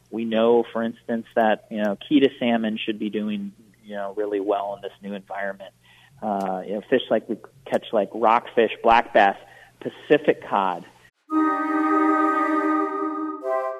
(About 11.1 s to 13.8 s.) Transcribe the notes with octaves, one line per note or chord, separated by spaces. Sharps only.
D4 D#4 G4 D#6
G4 C5 E5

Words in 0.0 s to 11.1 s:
We know, for instance, that you know Keta salmon should be doing you know really well in this new environment. Uh, you know, fish like we catch like rockfish, black bass, Pacific cod,